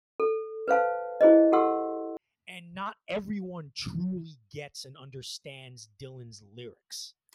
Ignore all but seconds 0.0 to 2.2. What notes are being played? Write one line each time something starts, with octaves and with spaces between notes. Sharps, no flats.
A4
B4 C5 F5 A5
E4 G#4 C5 D#5
G4 A4 F#5 C6 E6